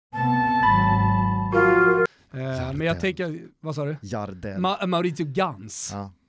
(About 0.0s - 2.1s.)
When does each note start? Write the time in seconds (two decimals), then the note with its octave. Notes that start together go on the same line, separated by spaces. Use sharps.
0.14 C3 B3 A5
0.63 G#1 F#3 B5 A6
1.52 F3 F4 F#4 A#4